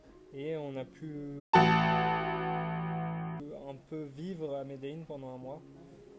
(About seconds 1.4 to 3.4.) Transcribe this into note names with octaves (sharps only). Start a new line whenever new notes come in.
A1 F#4 A5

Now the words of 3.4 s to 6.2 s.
un peu vivre à Medellín pendant un mois.